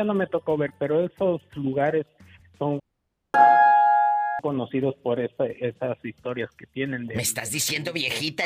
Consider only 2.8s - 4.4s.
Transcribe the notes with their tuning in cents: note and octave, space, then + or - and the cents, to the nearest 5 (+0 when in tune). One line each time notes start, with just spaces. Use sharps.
F5 +10 G#5 +0